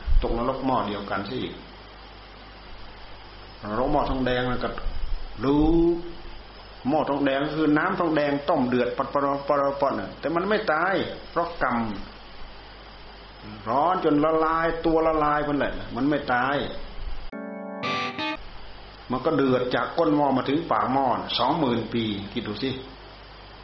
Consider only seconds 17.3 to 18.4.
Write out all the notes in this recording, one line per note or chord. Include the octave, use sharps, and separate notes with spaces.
G3 A3 C#4
B3 G4 D6
D#4 A5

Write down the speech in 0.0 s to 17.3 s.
ตกนรกหม้อเดียวกันใช่อีกนรกหม้อทองแดงมันก็รู้หม้อทองแดงคือน้ำทองแดงต้มเดือดปดปดปดปดแต่มันไม่ตายเพราะกรรมร้อนจนละลายตัวละลายมันแหละ มันไม่ตาย